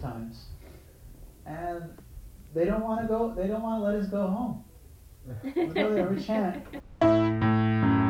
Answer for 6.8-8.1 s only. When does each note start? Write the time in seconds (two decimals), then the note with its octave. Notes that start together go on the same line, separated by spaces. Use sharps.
7.01 A2 E4
7.41 A2
7.82 F#2